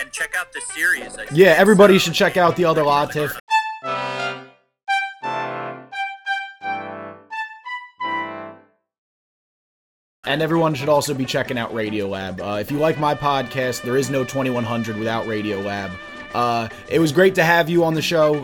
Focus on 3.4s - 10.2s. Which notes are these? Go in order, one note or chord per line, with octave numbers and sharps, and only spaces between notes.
A5
C3 G3 B3 E5
F5
G5
C3 E3 A3 D4 F4 A5
G5
G5
G2 E3 A3 G5
A5
B5
G2 E3 A3 C4 E4 B5